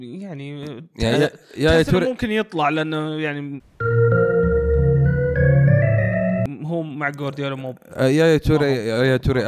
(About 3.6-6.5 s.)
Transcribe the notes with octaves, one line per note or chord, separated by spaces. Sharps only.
A#2 A#4
F3 A#4
D2
C#3 F3
D#2 B4
C#3 F3 C#5
A2 D5
E5
F#3 D#5
E5
A#2